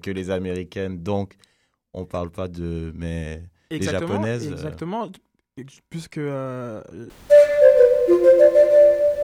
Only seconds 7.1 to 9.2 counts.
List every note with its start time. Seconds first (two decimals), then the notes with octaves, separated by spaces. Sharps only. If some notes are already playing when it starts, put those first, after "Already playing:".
7.30 D5
7.61 C5
7.77 B4
8.08 F4
8.24 C5
8.39 D5
8.55 D5
8.71 D5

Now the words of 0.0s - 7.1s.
que les américaines, donc on parle pas de. Mais les Exactement, japonaises. euh, Exactement, puisque euh,